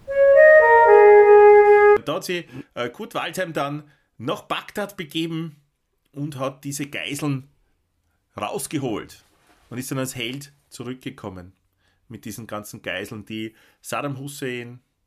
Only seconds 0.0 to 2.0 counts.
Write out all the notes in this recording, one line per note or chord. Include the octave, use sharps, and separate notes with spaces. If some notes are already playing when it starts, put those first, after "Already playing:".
C#5
D#5
A#4
G#4
G#4
G#4